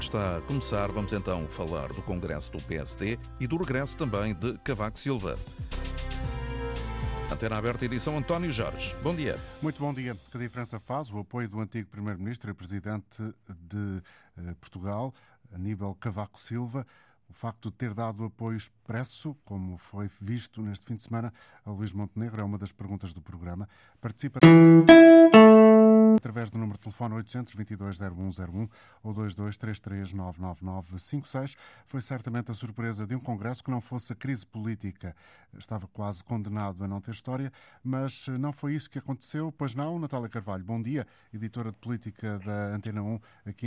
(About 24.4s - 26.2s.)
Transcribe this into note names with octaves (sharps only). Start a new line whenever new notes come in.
E3
E4
A3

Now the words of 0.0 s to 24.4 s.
está a começar, vamos então falar do Congresso do PSD e do regresso também de Cavaco Silva. Antena Aberta, edição António Jorge. Bom dia. Muito bom dia. Que diferença faz o apoio do antigo Primeiro-Ministro e Presidente de eh, Portugal, Aníbal Cavaco Silva, o facto de ter dado apoio expresso, como foi visto neste fim de semana, a Luís Montenegro é uma das perguntas do programa. Participa